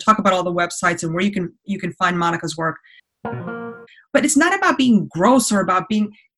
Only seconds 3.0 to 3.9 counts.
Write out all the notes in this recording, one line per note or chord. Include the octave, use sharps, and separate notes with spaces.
A#3
B2
F3
A#3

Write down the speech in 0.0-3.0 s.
to talk about all the websites and where you can you can find Monica's work.